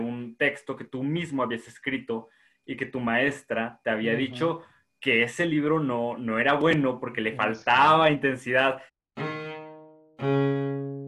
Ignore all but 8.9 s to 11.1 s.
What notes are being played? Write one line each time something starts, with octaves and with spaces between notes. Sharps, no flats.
D#3
C#3